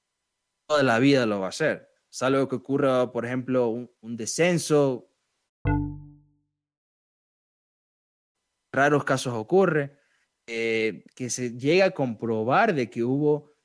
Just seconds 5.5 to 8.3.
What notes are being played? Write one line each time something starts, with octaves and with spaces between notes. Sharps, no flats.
G1 D3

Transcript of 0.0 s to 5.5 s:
toda la vida lo va a hacer. Salvo que ocurra, por ejemplo, un, un descenso,